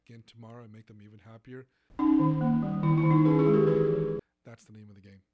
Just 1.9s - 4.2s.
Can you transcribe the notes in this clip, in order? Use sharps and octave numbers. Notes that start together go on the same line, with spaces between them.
C#4 D#4
D#3
A#3
G3
D#3 E4
E4
D#3
D#4
C#4 G#4 B4
E4 G#4
G#3
G4 A#4
E3 G#4 B4
E3